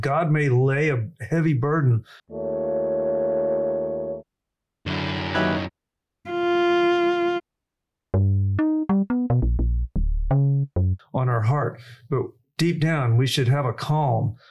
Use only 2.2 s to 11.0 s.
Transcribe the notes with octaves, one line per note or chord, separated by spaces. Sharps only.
D#2 A3 F4 C#5
F#2 D3 E4
D#2 F#3 D#4 G4 B4 C#5 E5 G#6
F4
G2
D#4
G3
B3
B2
A#1
A#1
D1
C#3
F#2